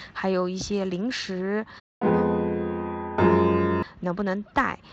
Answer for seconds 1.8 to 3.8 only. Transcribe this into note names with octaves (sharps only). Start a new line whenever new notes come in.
F2 F3 G#3 B3
F#2 F3 G#3